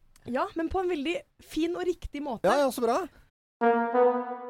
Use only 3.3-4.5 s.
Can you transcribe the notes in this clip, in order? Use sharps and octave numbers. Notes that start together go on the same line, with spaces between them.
A#3
B3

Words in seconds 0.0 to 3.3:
Ja, men på en veldig fin og riktig måte. Ja, ja, så bra.